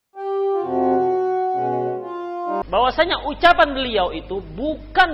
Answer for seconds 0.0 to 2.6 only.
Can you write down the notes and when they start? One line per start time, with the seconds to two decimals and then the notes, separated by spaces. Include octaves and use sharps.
0.16 G4
0.54 F4
0.61 F2 C3 F3 F#4
1.54 B2 G#3 C#4
2.01 F4
2.46 G3 D#4